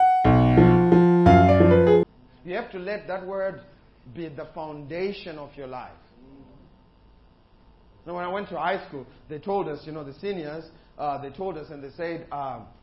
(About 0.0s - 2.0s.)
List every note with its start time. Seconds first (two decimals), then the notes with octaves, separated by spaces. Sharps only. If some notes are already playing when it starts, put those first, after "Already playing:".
Already playing: F#5
0.24 B1
0.57 F3
0.92 F3
1.26 F#2 F5
1.48 D5
1.60 F3
1.71 B4
1.87 G#4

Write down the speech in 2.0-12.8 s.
You have to let that word be the foundation of your life. Now, when I went to high school, they told us, you know, the seniors, uh, they told us and they said, um,